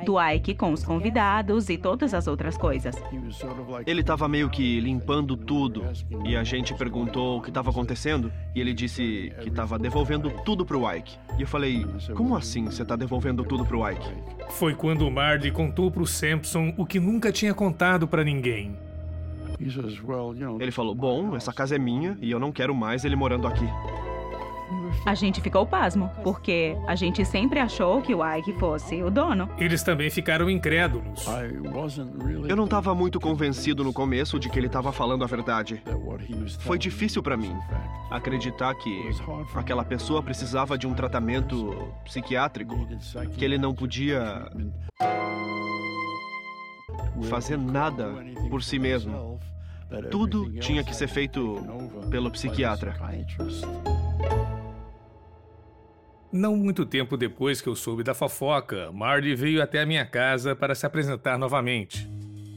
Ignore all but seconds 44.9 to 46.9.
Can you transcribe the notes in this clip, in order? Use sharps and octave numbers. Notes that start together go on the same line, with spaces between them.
G#2 E3 F3 G#3 F#5 C6